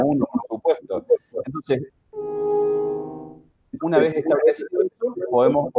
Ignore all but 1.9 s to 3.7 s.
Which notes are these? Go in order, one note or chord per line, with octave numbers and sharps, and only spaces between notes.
E2 C3 D#3 G#4